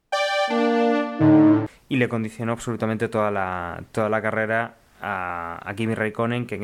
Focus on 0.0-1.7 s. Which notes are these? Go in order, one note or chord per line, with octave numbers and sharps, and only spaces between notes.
D5 G5
A#3 D4
A2 D3 D#4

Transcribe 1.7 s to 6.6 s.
y le condicionó absolutamente toda la, toda la carrera a, a Kimi Raikkonen, que en